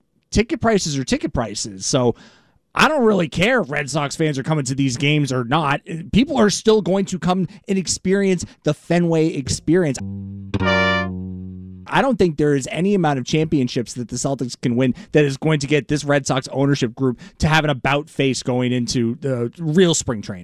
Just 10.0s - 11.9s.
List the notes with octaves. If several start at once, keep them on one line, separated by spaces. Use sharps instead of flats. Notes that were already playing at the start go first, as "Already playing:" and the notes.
Already playing: G2
G2
F#2 F4 A#4 D5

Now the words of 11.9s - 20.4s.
I don't think there is any amount of championships that the Celtics can win that is going to get this Red Sox ownership group to have an about face going into the real spring training.